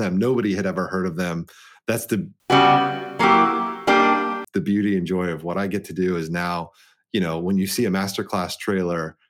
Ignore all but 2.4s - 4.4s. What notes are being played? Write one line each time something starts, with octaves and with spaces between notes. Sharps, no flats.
C#3 G3 B3 F#4
F#3 A#3 E4 G4
G3 A#3 D4 G4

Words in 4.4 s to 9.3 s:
the beauty and joy of what I get to do is now you know, when you see a masterclass trailer,